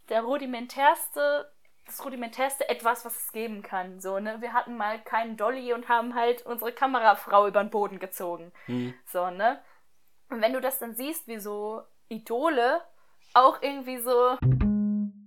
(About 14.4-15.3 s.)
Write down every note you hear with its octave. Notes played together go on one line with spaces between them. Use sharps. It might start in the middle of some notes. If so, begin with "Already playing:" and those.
C3
A#3
G#3